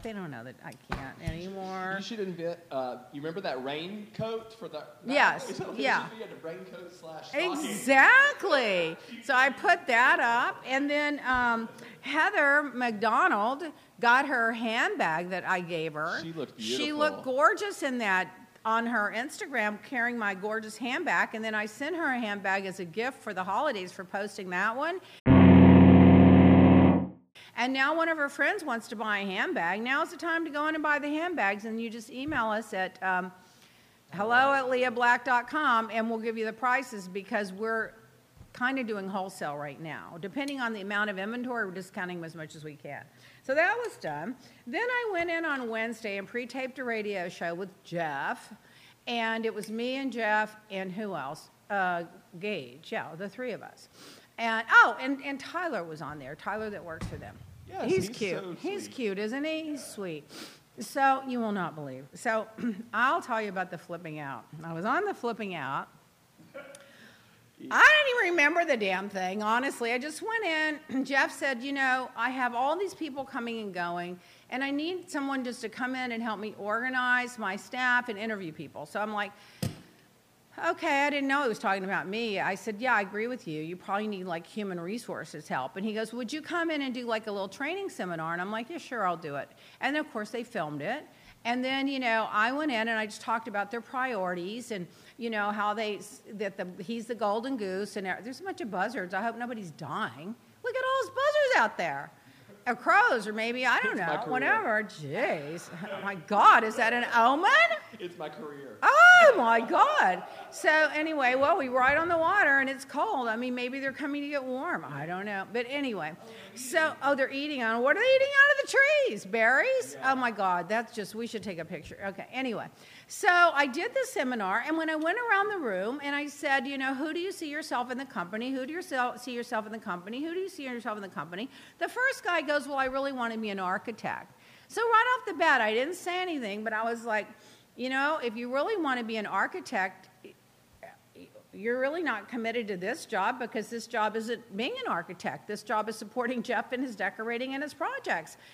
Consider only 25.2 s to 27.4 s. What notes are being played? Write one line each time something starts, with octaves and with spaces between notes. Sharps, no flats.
F#2 C3